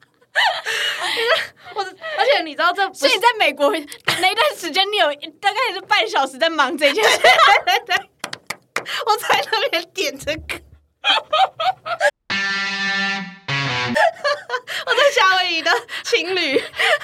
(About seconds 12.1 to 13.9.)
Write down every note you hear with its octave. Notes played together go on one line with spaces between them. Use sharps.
G3
C#3
B2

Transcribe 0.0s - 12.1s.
我的，而且你知道这所以你在美国那一段时间，你有大概也是半小时在忙这件事。对对对，我在那边点这个。